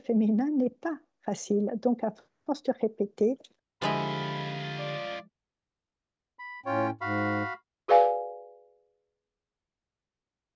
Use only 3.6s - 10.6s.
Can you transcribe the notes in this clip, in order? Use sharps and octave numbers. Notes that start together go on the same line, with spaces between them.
D3 F3 G#3 E4 F4 G4 D#5 B5
D5
B5
A2 C#4 F4 C#5 G5
G#2 F#4 F5 B5
F#4 G#4 B4 D5 F5 G#5